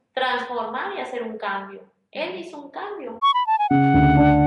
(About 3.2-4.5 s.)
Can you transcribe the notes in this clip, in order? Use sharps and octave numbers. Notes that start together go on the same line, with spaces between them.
C#6
B5
A5
G#5
C#3 F#5
D2
D4